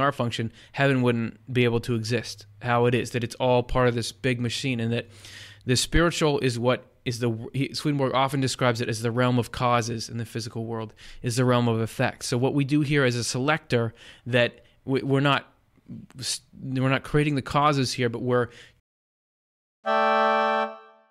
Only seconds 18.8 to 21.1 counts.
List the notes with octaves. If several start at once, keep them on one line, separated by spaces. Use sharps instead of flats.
A3 D5 E5 G5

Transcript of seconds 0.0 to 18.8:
our function, heaven wouldn't be able to exist how it is, that it's all part of this big machine, and that the spiritual is what is the he, Swedenborg often describes it as the realm of causes in the physical world is the realm of effects. So what we do here as a selector that we, we're not we're not creating the causes here, but we're